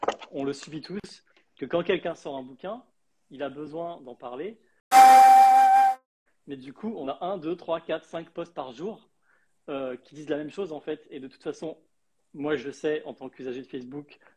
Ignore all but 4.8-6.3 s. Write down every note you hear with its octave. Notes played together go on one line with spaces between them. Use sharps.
G5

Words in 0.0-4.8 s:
on le subit tous, que quand quelqu'un sort un bouquin, il a besoin d'en parler.